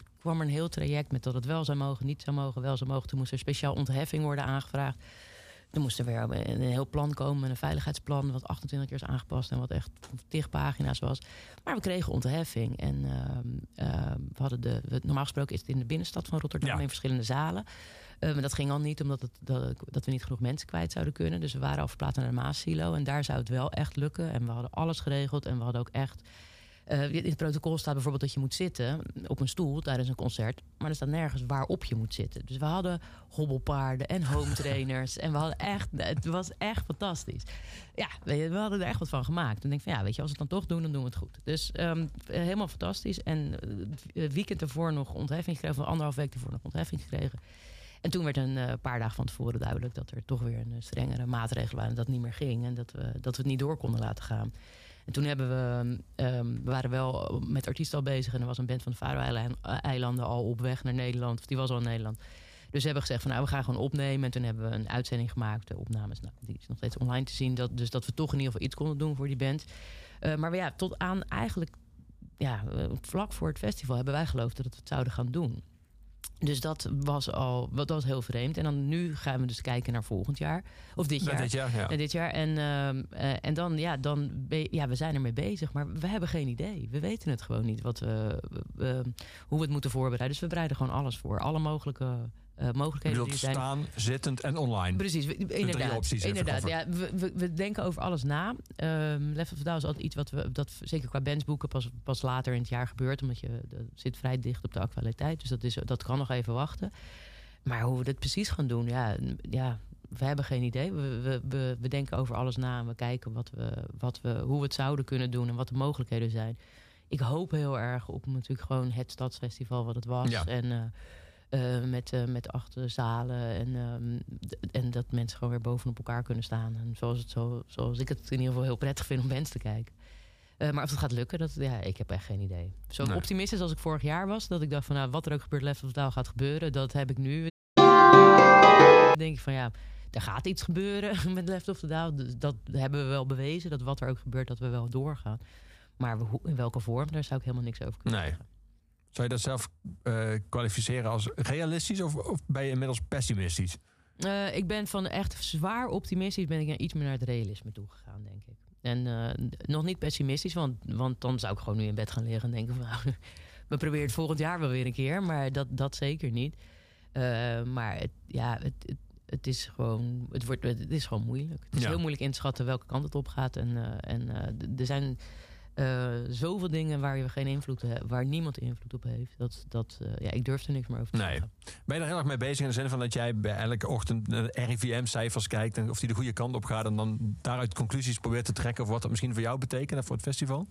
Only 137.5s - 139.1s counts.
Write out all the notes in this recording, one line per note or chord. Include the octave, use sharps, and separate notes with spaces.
F4 G4
G3 G4
C5
G#4 D#5 B5
A4 B4 G#5